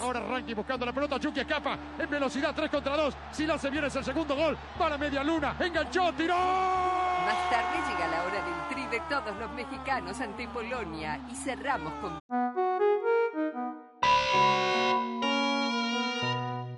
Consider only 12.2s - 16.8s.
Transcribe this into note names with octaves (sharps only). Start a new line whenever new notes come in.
B3
F#4
G#4
A#4
D#4
B3
D1 C5 D5 B5
C#2 F#4
A#3
C#4 A#4
B3
B2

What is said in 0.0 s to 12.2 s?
Ahora Ranky buscando la pelota. Chucky escapa en velocidad 3 contra 2. Si la se viene es el segundo gol. Para media luna. Enganchó, tiró. Más tarde llega la hora del de todos los mexicanos ante Polonia y cerramos con